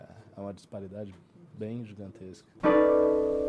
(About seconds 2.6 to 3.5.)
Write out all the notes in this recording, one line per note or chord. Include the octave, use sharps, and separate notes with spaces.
C#4 D#4 A4 B4 D5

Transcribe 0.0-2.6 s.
É uma disparidade bem gigantesca.